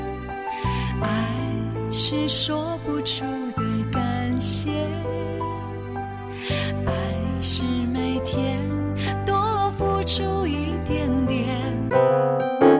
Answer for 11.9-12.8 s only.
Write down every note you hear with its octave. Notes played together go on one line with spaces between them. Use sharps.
C3 B3 C4 B4
C#3
G5
F2 D#3 C#4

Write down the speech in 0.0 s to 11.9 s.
爱是说不出的感谢，出一点点，